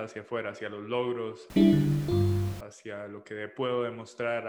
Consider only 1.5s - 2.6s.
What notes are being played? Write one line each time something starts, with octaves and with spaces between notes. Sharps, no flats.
G3 D4 E4 G#4
D3
G2 F4